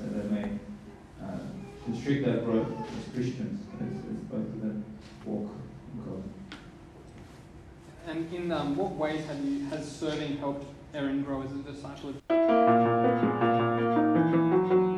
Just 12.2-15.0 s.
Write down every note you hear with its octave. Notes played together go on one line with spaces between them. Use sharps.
E4
A#3
A#2
A#2
B3
G#3
A#2
A#2
A#3
D#4
E3
E3
F#3
F#3